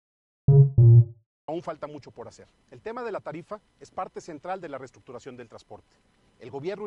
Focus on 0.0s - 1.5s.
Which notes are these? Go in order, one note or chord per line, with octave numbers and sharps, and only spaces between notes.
C#3
A#2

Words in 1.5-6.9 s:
aún falta mucho por hacer. El tema de la tarifa es parte central de la reestructuración del transporte. El gobierno